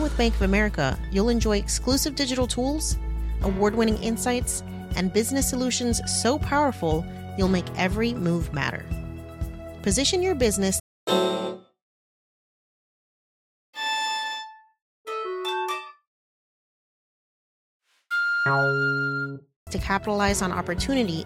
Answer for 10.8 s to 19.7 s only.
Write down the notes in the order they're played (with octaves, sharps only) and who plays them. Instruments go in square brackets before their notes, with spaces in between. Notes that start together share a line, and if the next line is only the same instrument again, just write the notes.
[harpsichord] D2 A2 F#3 G3 C4 D4
[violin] A5 A6
[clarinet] A4 [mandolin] D#5 E5
[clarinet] F#4
[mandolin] A5 G6
D#5 A5 D6
[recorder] F6
[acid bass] C#3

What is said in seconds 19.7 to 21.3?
to capitalize on opportunity